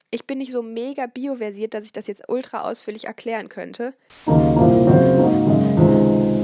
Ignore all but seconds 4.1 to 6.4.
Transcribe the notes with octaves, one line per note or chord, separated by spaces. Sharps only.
D#2 C#3 F#3 A#3 D#4
C2 A#2 F3 A#3
F#2 C#3 F#3 C4 F#4
G#2 F#3 A#3 D#4 F#4
F#2 C#3 G#3
C#2 C3 D#3 G#3